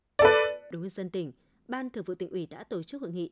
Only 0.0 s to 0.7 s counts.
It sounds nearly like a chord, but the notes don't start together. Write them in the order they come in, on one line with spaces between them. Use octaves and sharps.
D5 A4 B4